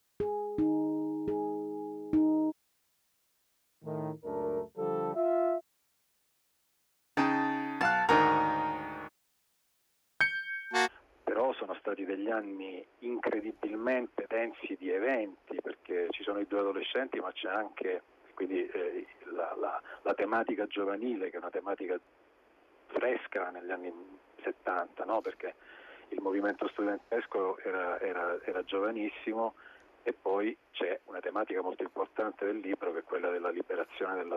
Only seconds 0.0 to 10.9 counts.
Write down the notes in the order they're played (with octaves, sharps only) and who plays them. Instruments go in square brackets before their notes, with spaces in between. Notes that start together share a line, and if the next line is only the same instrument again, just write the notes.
[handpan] G#4
D#4
G#4
D#4
[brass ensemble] A2 D#3
C#2 F#2 A3 D4 A#4
D3 F3 G3 A4
F4 E5
[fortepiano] C#3 D#4 G5 [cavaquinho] A5
[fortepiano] B1 F5 F#6 [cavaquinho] A5
[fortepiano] D2 G#2 D#3 [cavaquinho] A#4 C#5 D#5
[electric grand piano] G6 C#7
[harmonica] A#3 F#4 A5